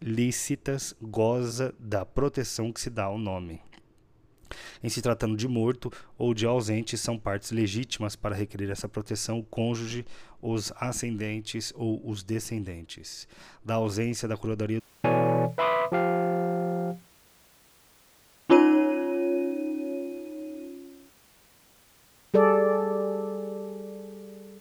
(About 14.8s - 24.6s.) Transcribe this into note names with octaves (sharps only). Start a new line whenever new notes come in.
B2 E3 A4 C#5 D5 G#5
B4 E5 B5 C6 D6 D#6
F3 G4 F5
C#4 D#4 F4 C#5 D#7
G3 G#4 A4 D5